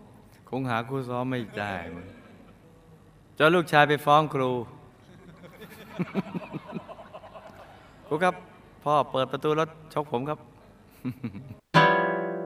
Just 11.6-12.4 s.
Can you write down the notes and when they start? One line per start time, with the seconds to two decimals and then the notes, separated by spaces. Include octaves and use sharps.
11.74 F3 G3 B3 E4 C#5